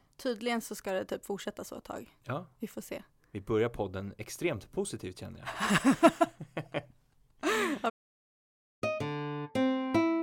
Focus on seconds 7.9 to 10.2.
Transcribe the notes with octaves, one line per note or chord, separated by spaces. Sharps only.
D#5
D3
C4
E4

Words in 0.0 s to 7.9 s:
Tydligen så ska det typ fortsätta så ett tag. Ja, Vi får se. vi börjar podden extremt positivt känner jag. Ja,